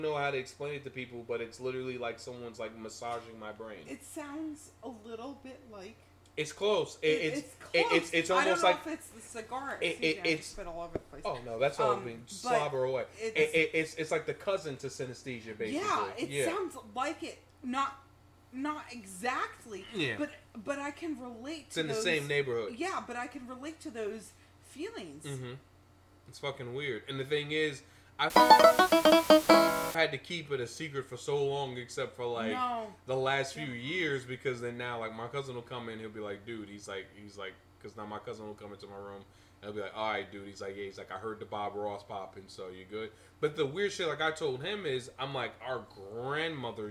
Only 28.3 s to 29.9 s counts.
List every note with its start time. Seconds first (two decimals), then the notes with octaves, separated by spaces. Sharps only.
28.36 F#3 B3 D#4 B5
28.50 A5
28.59 D#5
28.64 E5
28.79 F#4
28.92 E4
29.05 D#4
29.12 E4
29.30 D#4
29.49 E3 G#3 C#4 E4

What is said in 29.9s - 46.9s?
had to keep it a secret for so long, except for like No. the last few years, because then now like my cousin will come in, he'll be like, dude, he's like, he's like, because now my cousin will come into my room. And I'll be like, all right, dude. He's like, yeah. He's like, I heard the Bob Ross popping, so you good. But the weird shit, like I told him, is I'm like, our grandmother